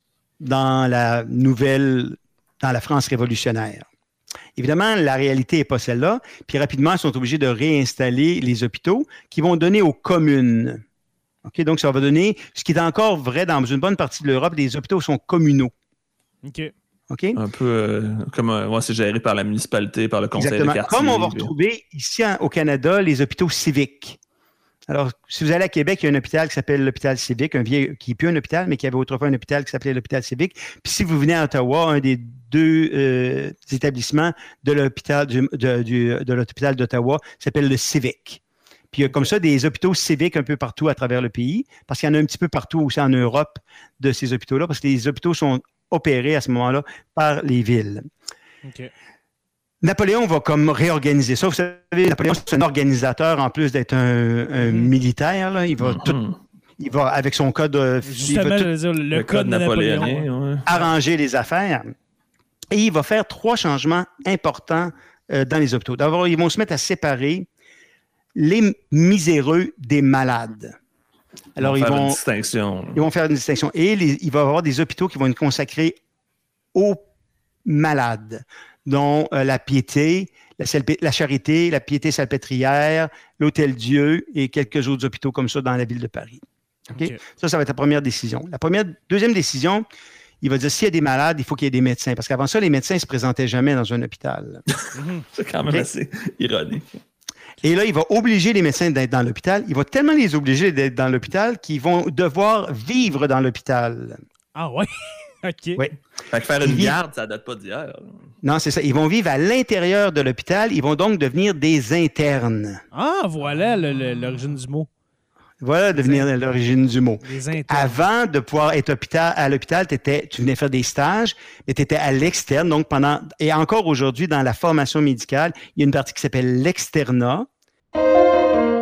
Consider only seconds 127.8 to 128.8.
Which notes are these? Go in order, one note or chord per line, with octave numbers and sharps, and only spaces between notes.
D#4 C5
F4
D#4
A#3